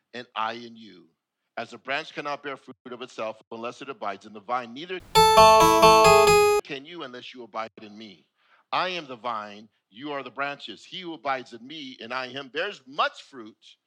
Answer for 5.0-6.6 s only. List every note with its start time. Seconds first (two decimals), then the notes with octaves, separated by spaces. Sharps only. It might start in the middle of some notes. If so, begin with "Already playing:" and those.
5.15 A4
5.37 A3
5.60 E4
5.83 A3
6.05 G#4
6.27 G#4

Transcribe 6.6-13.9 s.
can you unless you abide in me. I am the vine, you are the branches. He who abides in me and I in him bears much fruit,